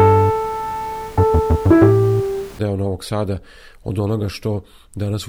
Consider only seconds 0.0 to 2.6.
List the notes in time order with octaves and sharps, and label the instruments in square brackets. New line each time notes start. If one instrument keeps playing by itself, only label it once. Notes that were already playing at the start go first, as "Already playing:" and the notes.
Already playing: [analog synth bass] G2 [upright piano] A4
[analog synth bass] G2 [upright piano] A4
[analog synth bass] E2
E2
G2
[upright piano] E4
[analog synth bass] A2 [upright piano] G4